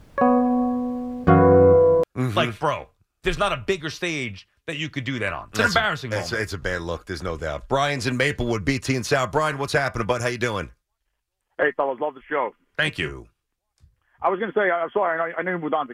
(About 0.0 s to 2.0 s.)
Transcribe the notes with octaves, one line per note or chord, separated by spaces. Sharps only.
B3 C#5
F#2 E3 F#4 F5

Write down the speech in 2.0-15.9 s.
Mhm. Like, bro, there's not a bigger stage that you could do that on. It's an That's a- embarrassing it's, moment. it's a bad look. There's no doubt. Brian's in Maplewood, BT and South. Brian, what's happening, bud? How you doing? Hey, fellas, love the show. Thank you. I was going to say, I'm sorry, I know, I know you moved on to